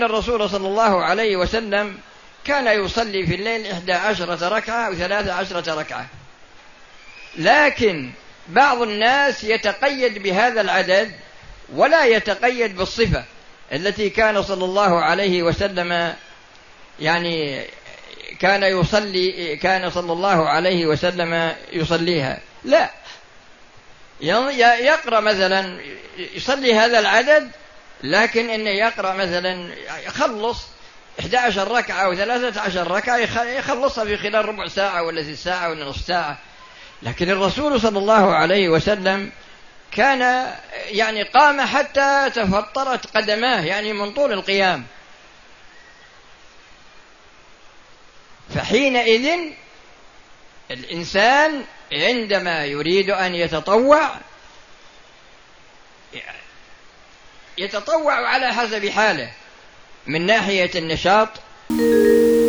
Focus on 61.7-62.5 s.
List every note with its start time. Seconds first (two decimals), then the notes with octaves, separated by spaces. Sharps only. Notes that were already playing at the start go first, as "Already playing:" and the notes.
Already playing: A#3 D#4
61.79 A#4
61.92 G#4
62.05 A#4